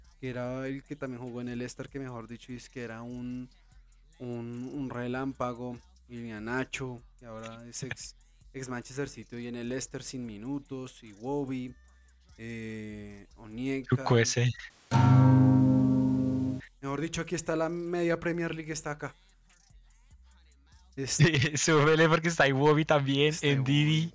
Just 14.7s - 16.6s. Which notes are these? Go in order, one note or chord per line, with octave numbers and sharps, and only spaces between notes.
E2 G#2 C3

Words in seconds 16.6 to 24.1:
Mejor dicho, aquí está la media Premier League, está acá. Sí, súbele porque está Iwobi también, Este en Didi.